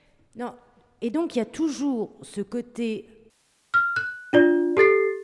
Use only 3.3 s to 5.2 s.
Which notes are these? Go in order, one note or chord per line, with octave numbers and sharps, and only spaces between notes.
F6
F#6
D4 F4 D5
G4 A4 A6 C7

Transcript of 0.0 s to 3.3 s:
Non. Et donc il y a toujours ce côté